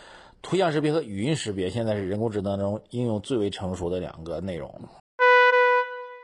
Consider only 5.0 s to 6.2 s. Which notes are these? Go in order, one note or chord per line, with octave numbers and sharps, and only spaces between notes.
B4
B4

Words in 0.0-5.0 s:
图像识别和语音识别现在是人工智能中应用最为成熟的两个内容。